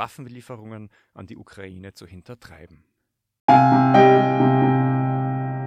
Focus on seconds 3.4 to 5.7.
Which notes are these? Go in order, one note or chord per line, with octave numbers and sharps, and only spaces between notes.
C3 F5 G#5
C3
G3 D#5 G5
G3
C3
C3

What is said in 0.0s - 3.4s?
Waffenlieferungen an die Ukraine zu hintertreiben.